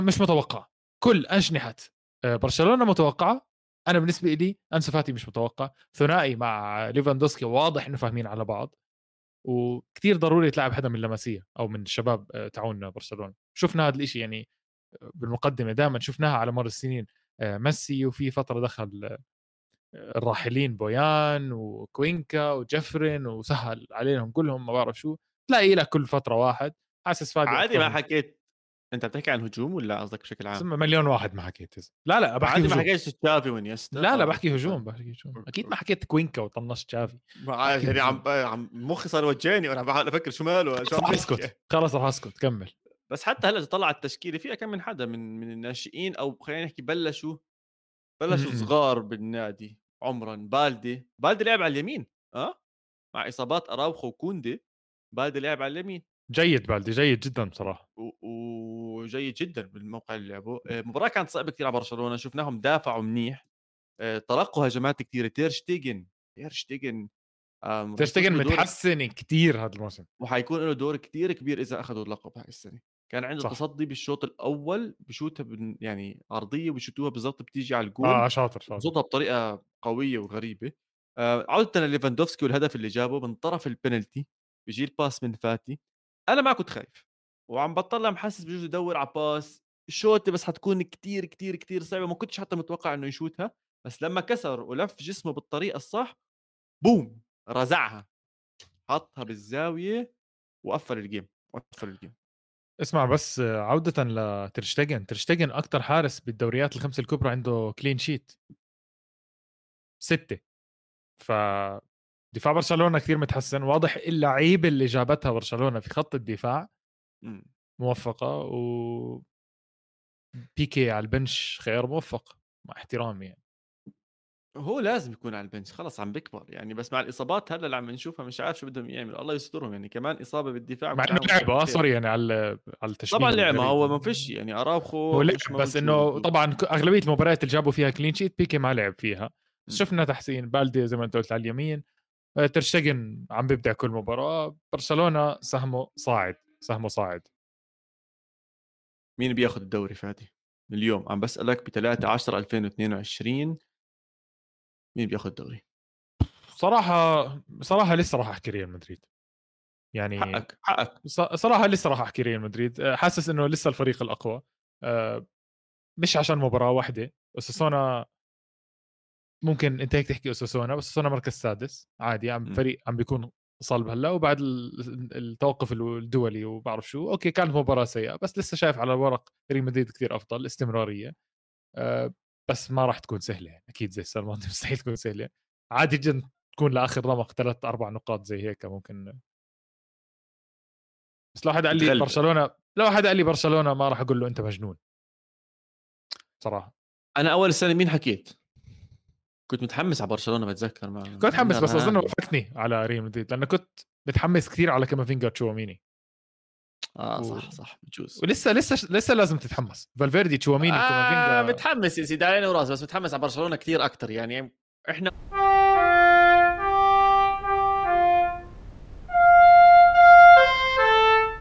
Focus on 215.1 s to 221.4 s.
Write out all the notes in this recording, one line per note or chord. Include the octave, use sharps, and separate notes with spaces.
G4
F4
G4
G4
F4
F5
F5
C5
A4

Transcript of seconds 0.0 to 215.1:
مش متوقع كل أجنحة آه، برشلونة متوقعة أنا بالنسبة لي أنسو فاتي مش متوقع ثنائي مع ليفاندوسكي واضح إنه فاهمين على بعض وكتير ضروري تلعب حدا من اللمسيه أو من الشباب تاعون برشلونة. شفنا هذا الإشي يعني بالمقدمة دائما شفناها على مر السنين ميسي وفي فترة دخل الراحلين بويان وكوينكا وجفرين وسهل عليهم كلهم ما بعرف شو. تلاقي لك كل فترة واحد. حاسس فادي عادي ما حكيت. أنت بتحكي عن هجوم ولا قصدك بشكل عام؟ مليون واحد ما حكيت. لا لا بحكي عادي ما هجوم. حكيتش تشافي ونيستا لا لا آه. بحكي هجوم بحكي هجوم. أكيد ما حكيت كوينكا وطنشت شافي ما عارف يعني عم عم مخي صار يوجعني وأنا بحاول أفكر شو ماله بحكي. أسكت. خلص راح أسكت. كمل. بس حتى هلأ تطلع على التشكيلة فيها كم من حدا من من الناشئين أو خلينا نحكي بلشوا بلشوا م-م. صغار بالنادي عمرا. بالدي بالدي لعب على اليمين آه؟ مع إصابات أراوخو وكوندي بالدي لعب على اليمين. جيد بالدي جيد جدا بصراحة. وجيد جدا بالموقع اللي لعبه. آه، المباراه كانت صعبة كثير على برشلونة شفناهم دافعوا منيح. آه، تلقوا هجمات كثيره تير شتيجن تير شتيجن آم، تشتغل حيكون له دور- متحسن كتير هذا الموسم. وحيكون له دور كتير كبير إذا أخذوا اللقب هاي السنة. كان عنده صح. تصدي بالشوط الأول بشوتها بن- يعني عرضية وبشوتوها بالضبط بتيجي على الجول آه شاطر شاطر. بشوتها بطريقة قوية وغريبة. آه عودة لليفاندوفسكي والهدف اللي جابه من طرف البنالتي بيجي ال pass من فاتي. أنا ما كنت خايف وعم بطلع محسس بجوز يدور على pass. الشوتة بس حتكون كتير كتير كتير صعبة ما كنتش حتى متوقع إنه يشوتها. بس لما كسر ولف جسمه بالطريقة الصح بوم رزعها حطها بالزاوية وقفل ال game وقفل ال game. اسمع بس عودة لتير شتيجن تير شتيجن أكتر حارس بالدوريات الخمس الكبرى عنده clean sheet ستة. ف دفاع برشلونة كثير متحسن. واضح اللعيبة اللي جابتها برشلونة في خط الدفاع. موفقة. و بيكي على ال bench خيار موفق. مع احترامي يعني. هو لازم يكون على ال bench خلص عم بيكبر يعني بس مع الإصابات هلأ اللي عم نشوفها مش عارف شو بدهم يعملوا الله يسترهم يعني كمان إصابة بالدفاع مع إنه لعب آه sorry يعني على على طبعا لعب هو ما فيش يعني أراوخو هو لعب بس إنه طبعا أغلبية المباريات اللي جابوا فيها clean sheet بيكي ما لعب فيها بس شفنا تحسين بالدي زي ما أنت قلت على اليمين آه، تير شتيجن عم بيبدع كل مباراة برشلونة سهمه صاعد سهمه صاعد. مين بياخذ الدوري فادي؟ اليوم عم بسألك ب 3 10 2022 مين بياخذ الدوري؟ صراحة صراحة لسه راح أحكي ريال مدريد. يعني حقك حقك. صراحة لسه راح أحكي ريال مدريد. آه، حاسس إنه لسه الفريق الأقوى. آه، مش عشان مباراة واحدة. أوساسونا ممكن أنت هيك تحكي أوساسونا بس أوساسونا مركز سادس. عادي عم فريق عم بيكون صلب هلأ وبعد التوقف الدولي وبعرف شو. okay كانت مباراة سيئة بس لسه شايف على الورق ريال مدريد كثير أفضل استمرارية. أه بس ما راح تكون سهلة يعني. أكيد زي السنة الماضيه مستحيل تكون سهلة. عادي جدا تكون لآخر رمق ثلاث أربع نقاط زي هيك ممكن. بس لو حدا قال لي برشلونة لو حدا قال لي برشلونة ما راح أقول له أنت مجنون. صراحة. أنا أول السنة مين حكيت؟ كنت متحمس على برشلونة بتذكر ما كنت متحمس بس أظن وقفتني على ريال مدريد لأنه كنت متحمس كثير على كافينجا تشواميني آه صح. صح بجوز. ولسه لسه لسه لازم تتحمس. فالفيردي تشواميني آه متحمس يا سيدي علينا وراس بس متحمس على برشلونة كثير أكثر يعني إحنا